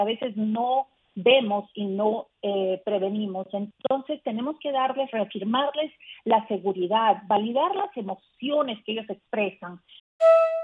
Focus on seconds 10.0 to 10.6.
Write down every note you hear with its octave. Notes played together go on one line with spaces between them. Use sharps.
E5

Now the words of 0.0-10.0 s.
veces no vemos y no eh, prevenimos. Entonces tenemos que darles, reafirmarles la seguridad, validar las emociones que ellos expresan